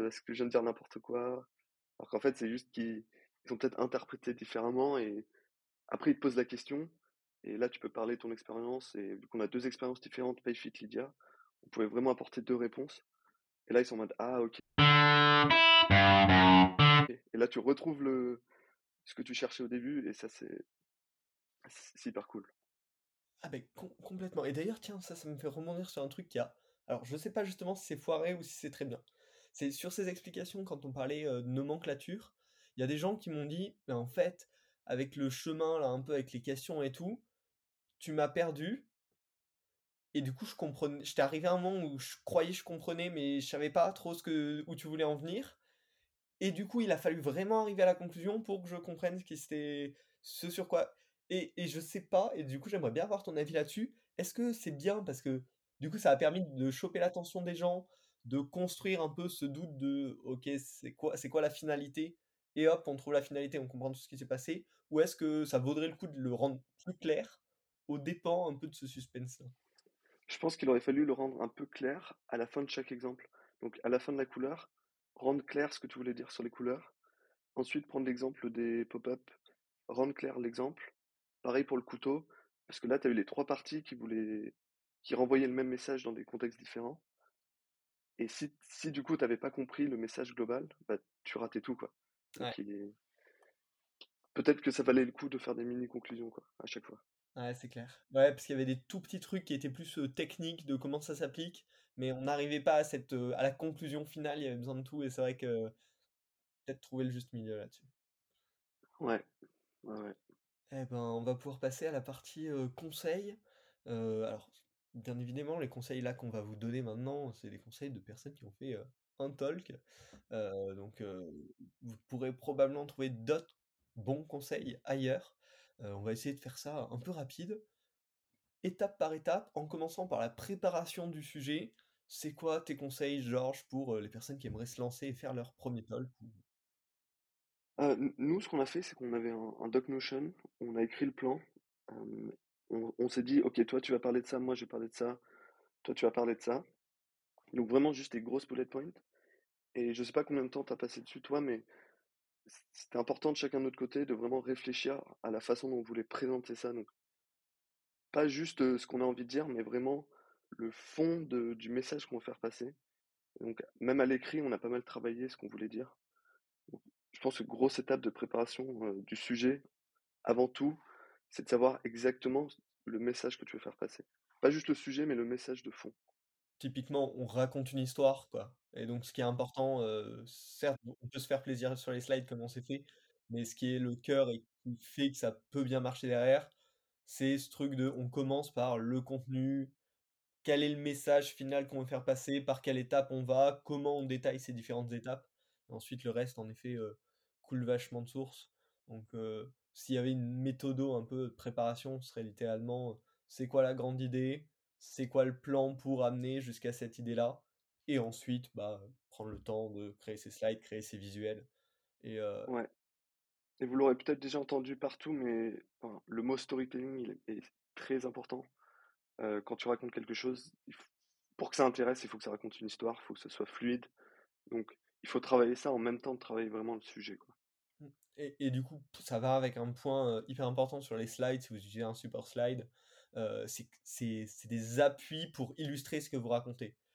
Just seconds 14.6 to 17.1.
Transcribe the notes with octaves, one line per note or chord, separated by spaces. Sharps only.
D3
E4
G2
F#2
D3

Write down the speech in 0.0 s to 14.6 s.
Est-ce que je viens de dire n'importe quoi? Alors qu'en fait, c'est juste qu'ils ils ont peut-être interprété différemment et après, ils te posent la question. Et là, tu peux parler de ton expérience. Et vu qu'on a deux expériences différentes, Payfit, Lydia, on pouvait vraiment apporter deux réponses. Et là, ils sont en mode, ah, ok.